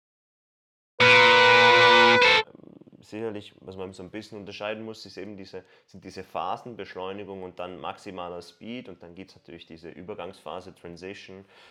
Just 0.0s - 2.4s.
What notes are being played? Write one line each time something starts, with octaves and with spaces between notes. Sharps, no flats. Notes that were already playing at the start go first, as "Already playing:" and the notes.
A#2 B4
A4 C5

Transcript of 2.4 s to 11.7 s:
sicherlich, was man so ein bisschen unterscheiden muss, ist eben diese, sind diese Phasen, Beschleunigung und dann maximaler Speed und dann gibt es natürlich diese Übergangsphase, Transition.